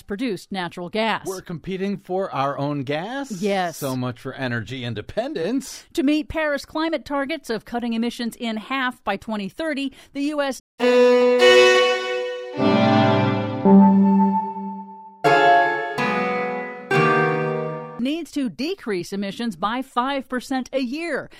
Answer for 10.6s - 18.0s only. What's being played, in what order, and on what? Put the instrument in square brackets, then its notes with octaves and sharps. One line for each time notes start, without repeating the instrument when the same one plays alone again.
[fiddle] B3
F#4 B4
[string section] A2 G3 D4 [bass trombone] C3
[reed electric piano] G3 [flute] A5
[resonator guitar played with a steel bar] F4 G#4 A4 C#5 F5
F#3 G#3 B3
D#3 A#3 B3 G4